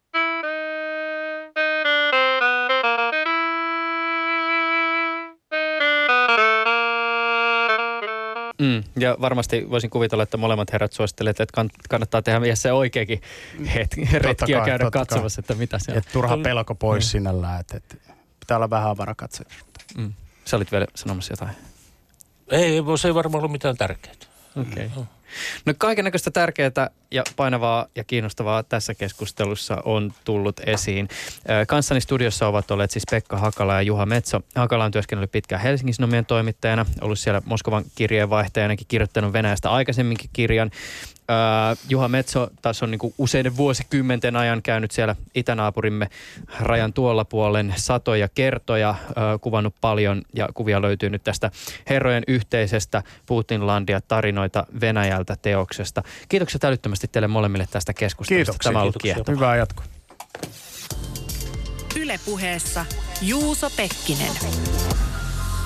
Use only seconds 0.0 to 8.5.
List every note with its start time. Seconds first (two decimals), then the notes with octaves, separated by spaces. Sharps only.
0.14 E4
0.43 D#4
1.56 D#4
1.85 D4
2.12 C4
2.40 B3
2.69 C4
2.83 A#3
2.98 A#3
3.12 D#4
3.26 E4
5.52 D#4
5.80 D4
6.08 B3
6.28 A#3
6.37 A3
6.65 A#3
7.68 A3
7.78 A#3
8.02 G#3
8.07 A3
8.35 A#3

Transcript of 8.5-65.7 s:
Mm, ja varmasti voisin kuvitella, että molemmat herrat suosittelevat, että kann- kannattaa tehdä vielä se oikeakin hetki, retki ja kai, käydä kai. katsomassa, että mitä se on. Että turha pelko pois sinällään, että, että pitää olla vähän avarakatsoja. Mm. Sä olit vielä sanomassa jotain. Ei, se ei varmaan ollut mitään tärkeää. Okei. Okay. No näköistä tärkeää ja painavaa ja kiinnostavaa tässä keskustelussa on tullut esiin. Kanssani studiossa ovat olleet siis Pekka Hakala ja Juha Metso. Hakala on työskennellyt pitkään Helsingin Sanomien toimittajana, ollut siellä Moskovan kirjeenvaihtajanakin, kirjoittanut Venäjästä aikaisemminkin kirjan. Ö, Juha Metso taas on niinku useiden vuosikymmenten ajan käynyt siellä itänaapurimme rajan tuolla puolen satoja kertoja, ö, kuvannut paljon ja kuvia löytyy nyt tästä herrojen yhteisestä Putinlandia tarinoita Venäjältä teoksesta. Kiitokset älyttömästi teille molemmille tästä keskustelusta. Kiitoksia, Tämä on ollut kiitoksia. Hyvää jatkoa. Ylepuheessa Juuso Pekkinen.